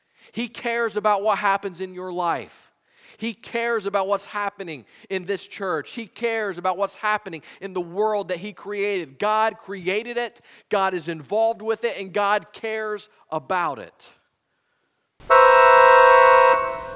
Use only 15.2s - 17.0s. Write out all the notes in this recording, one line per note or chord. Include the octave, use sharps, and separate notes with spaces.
B4 C5 E5 A#5 C#6 E6